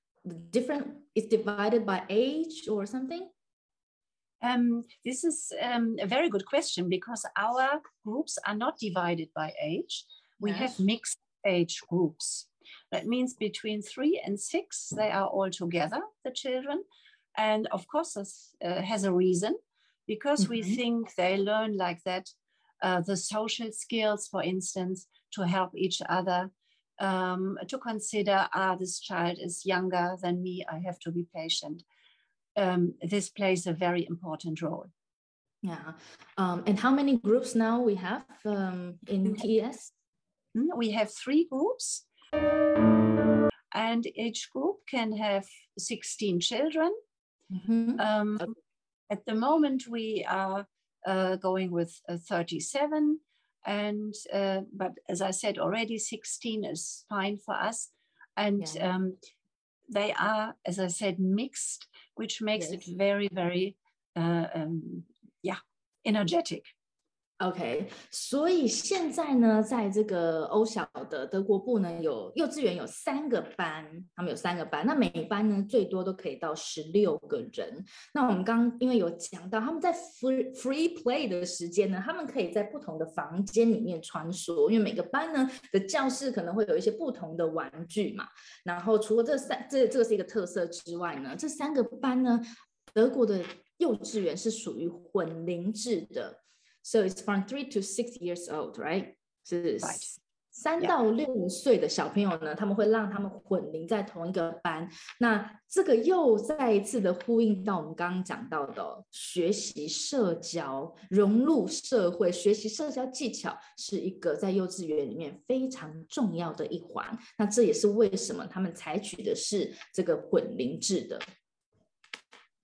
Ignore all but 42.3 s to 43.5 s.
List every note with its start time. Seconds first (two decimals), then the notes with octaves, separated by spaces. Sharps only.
42.33 D#4 D5
42.75 A2
43.17 A3 D4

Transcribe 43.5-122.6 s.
and each group can have 16 children. Mm-hmm. Um, okay. At the moment, we are uh, going with uh, 37 and uh, but as i said already 16 is fine for us and yeah. um, they are as i said mixed which makes yes. it very very uh, um, yeah energetic OK，所以现在呢，在这个欧小的德国部呢，有幼稚园有三个班，他们有三个班，那每一班呢最多都可以到十六个人。那我们刚因为有讲到，他们在 free free play 的时间呢，他们可以在不同的房间里面穿梭，因为每个班呢的教室可能会有一些不同的玩具嘛。然后除了这三这这个是一个特色之外呢，这三个班呢，德国的幼稚园是属于混龄制的。So it's from three to six years old, right? 是三到六岁的小朋友呢，他们会让他们混龄在同一个班。那这个又再一次的呼应到我们刚刚讲到的学习社交、融入社会、学习社交技巧，是一个在幼稚园里面非常重要的一环。那这也是为什么他们采取的是这个混龄制的。